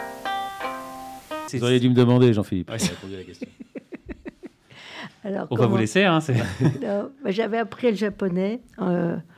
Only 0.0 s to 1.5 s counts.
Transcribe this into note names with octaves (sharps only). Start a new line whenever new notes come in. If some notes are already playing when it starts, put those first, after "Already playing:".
Already playing: C3 G3 A#3
G4
C3 F3 C4
D#4